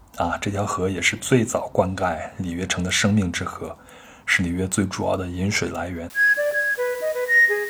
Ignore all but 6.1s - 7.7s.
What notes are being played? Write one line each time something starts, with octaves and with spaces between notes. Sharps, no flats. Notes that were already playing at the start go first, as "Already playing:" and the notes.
G#6
D5
G#6
B4
D#5
B4
A#6
G#4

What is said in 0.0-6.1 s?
啊，这条河也是最早灌溉里约城的生命之河，是里约最主要的饮水来源。